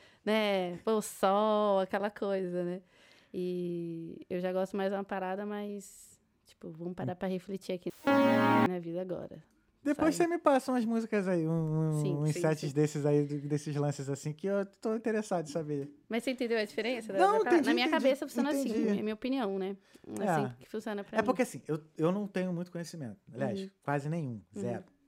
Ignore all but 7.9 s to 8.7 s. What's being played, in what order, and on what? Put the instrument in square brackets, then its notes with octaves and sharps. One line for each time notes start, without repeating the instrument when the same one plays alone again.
[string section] A#2 G#3 C4 D#4 [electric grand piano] C#4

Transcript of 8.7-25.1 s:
na vida agora. Depois Sabe? você me passa umas músicas aí, um, um- Sim, uns sim, sets sim. desses aí, desses lances assim, que eu tô interessado em saber. Mas você entendeu a diferença? Não, entendi, na minha entendi, cabeça funciona entendi. assim, é minha opinião, né? É É. assim que funciona pra É mim. porque assim, eu, eu não tenho muito conhecimento. Aliás, Uhum. quase nenhum. Zero.